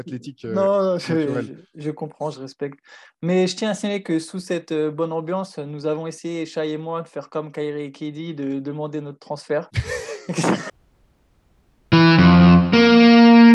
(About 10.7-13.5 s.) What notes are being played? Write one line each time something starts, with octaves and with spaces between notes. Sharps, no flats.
E3
F2
A#3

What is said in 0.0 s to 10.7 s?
athlétiques. euh, non, non, je, naturel. je- je comprends, je respecte. Mais je tiens à signaler que sous cette bonne ambiance, nous avons essayé, Shai et moi, de faire comme Kyrie et KD, de demander notre transfert.